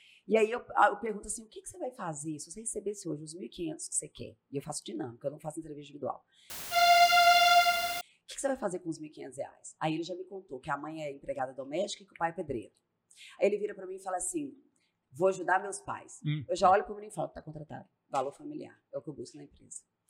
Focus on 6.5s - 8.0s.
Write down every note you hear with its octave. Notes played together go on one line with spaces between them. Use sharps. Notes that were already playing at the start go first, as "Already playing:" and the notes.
F5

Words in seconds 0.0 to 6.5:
E aí eu, eu pergunto assim, o que, que você vai fazer se você recebesse hoje os 1.500 que você quer? E eu faço dinâmica, eu não faço entrevista individual.